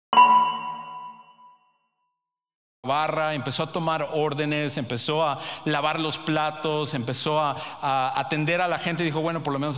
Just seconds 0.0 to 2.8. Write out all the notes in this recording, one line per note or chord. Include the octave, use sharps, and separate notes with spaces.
B5 C6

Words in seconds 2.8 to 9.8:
barra, empezó a tomar órdenes, empezó a lavar los platos, empezó a, atender a la gente dijo, bueno, por lo menos